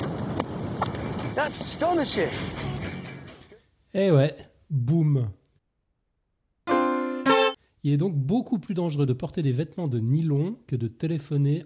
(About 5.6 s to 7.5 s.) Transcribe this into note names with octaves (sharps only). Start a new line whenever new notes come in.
C4 D4 F4
C4 A4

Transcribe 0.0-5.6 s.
That's astonishing. Eh ouais, boum.